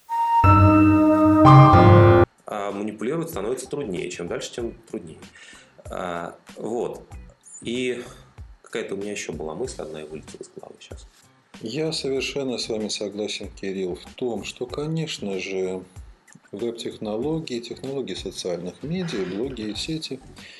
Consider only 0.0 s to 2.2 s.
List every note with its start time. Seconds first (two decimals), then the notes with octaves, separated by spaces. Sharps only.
0.09 A#5
0.44 G2 D#4 E6 E7
1.45 C#3 G5 C6 D6
1.73 A#1 F2 G#2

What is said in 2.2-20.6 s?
а, манипулировать становится труднее. Чем дальше, тем труднее. А, вот. И какая-то у меня еще была мысль, одна и вылетела из головы сейчас. Я совершенно с вами согласен, Кирилл, в том, что, конечно же, веб-технологии, технологии социальных медиа, блоги и сети,